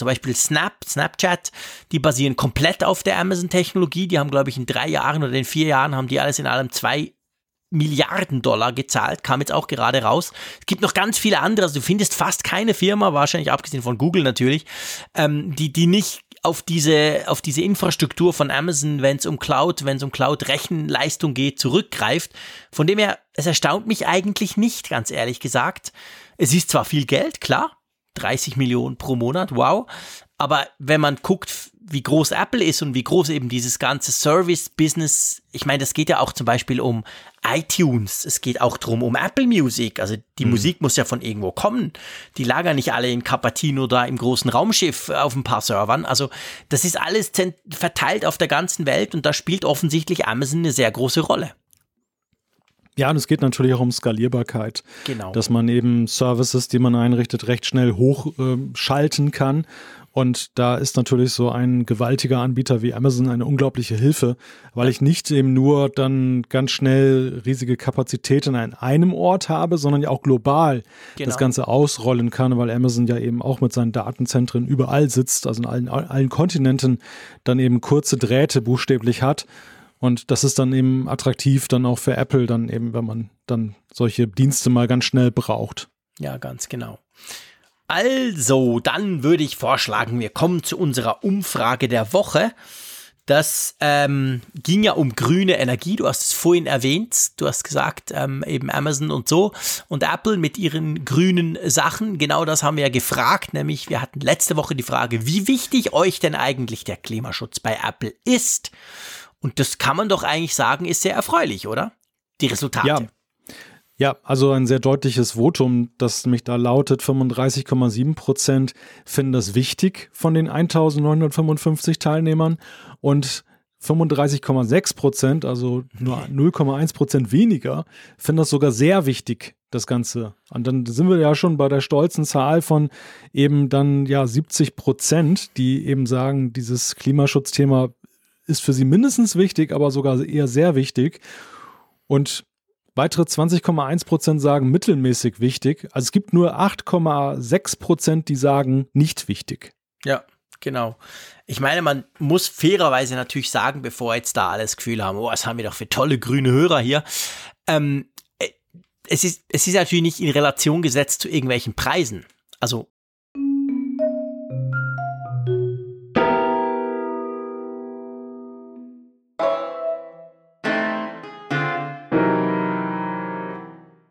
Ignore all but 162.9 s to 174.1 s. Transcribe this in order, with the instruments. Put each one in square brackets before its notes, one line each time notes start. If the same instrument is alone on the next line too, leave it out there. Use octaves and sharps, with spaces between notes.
[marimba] C#4
B3
D#5
C3
F6
F5
B2
F#4
[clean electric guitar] B3 E4 G4 A#4
[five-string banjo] E3 C4 C#5 [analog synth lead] E5
[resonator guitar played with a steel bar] E3 G3 A3 C4 D#4
G#4
D3 C4 F4 G#4
[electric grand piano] C3 E3 F#3 D#4 E4 A#4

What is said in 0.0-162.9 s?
zum Beispiel Snap, Snapchat, die basieren komplett auf der Amazon-Technologie. Die haben, glaube ich, in drei Jahren oder in vier Jahren haben die alles in allem zwei Milliarden Dollar gezahlt, kam jetzt auch gerade raus. Es gibt noch ganz viele andere, also du findest fast keine Firma, wahrscheinlich abgesehen von Google natürlich, ähm, die, die nicht auf diese, auf diese Infrastruktur von Amazon, wenn es um Cloud, wenn es um Cloud-Rechenleistung geht, zurückgreift. Von dem her, es erstaunt mich eigentlich nicht, ganz ehrlich gesagt. Es ist zwar viel Geld, klar, 30 Millionen pro Monat, wow. Aber wenn man guckt, wie groß Apple ist und wie groß eben dieses ganze Service-Business, ich meine, das geht ja auch zum Beispiel um iTunes, es geht auch drum um Apple Music, also die mhm. Musik muss ja von irgendwo kommen. Die lagern nicht alle in Cupertino da im großen Raumschiff auf ein paar Servern. Also das ist alles verteilt auf der ganzen Welt und da spielt offensichtlich Amazon eine sehr große Rolle. Ja, und es geht natürlich auch um Skalierbarkeit. Genau. Dass man eben Services, die man einrichtet, recht schnell hochschalten äh, kann. Und da ist natürlich so ein gewaltiger Anbieter wie Amazon eine unglaubliche Hilfe, weil ich nicht eben nur dann ganz schnell riesige Kapazitäten an einem Ort habe, sondern ja auch global genau. das Ganze ausrollen kann, weil Amazon ja eben auch mit seinen Datenzentren überall sitzt, also in allen, allen Kontinenten dann eben kurze Drähte buchstäblich hat und das ist dann eben attraktiv dann auch für Apple, dann eben, wenn man dann solche Dienste mal ganz schnell braucht. Ja, ganz genau. Also, dann würde ich vorschlagen, wir kommen zu unserer Umfrage der Woche. Das ähm, ging ja um grüne Energie. Du hast es vorhin erwähnt. Du hast gesagt, ähm, eben Amazon und so und Apple mit ihren grünen Sachen. Genau das haben wir ja gefragt. Nämlich, wir hatten letzte Woche die Frage, wie wichtig euch denn eigentlich der Klimaschutz bei Apple ist. Und das kann man doch eigentlich sagen, ist sehr erfreulich, oder? Die Resultate. Ja. Ja, also ein sehr deutliches Votum, das mich da lautet, 35,7 Prozent finden das wichtig von den 1955 Teilnehmern und 35,6 Prozent, also nur 0,1 Prozent weniger, finden das sogar sehr wichtig, das Ganze. Und dann sind wir ja schon bei der stolzen Zahl von eben dann ja 70 Prozent, die eben sagen, dieses Klimaschutzthema ist für sie mindestens wichtig, aber sogar eher sehr wichtig. Und weitere 20,1 Prozent sagen mittelmäßig wichtig. Also es gibt nur 8,6 Prozent, die sagen nicht wichtig. Ja, genau. Ich meine, man muss fairerweise natürlich sagen, bevor jetzt da alles Gefühl haben, oh, was haben wir doch für tolle grüne Hörer hier. Ähm, äh, es ist, es ist natürlich nicht in Relation gesetzt zu irgendwelchen Preisen. Also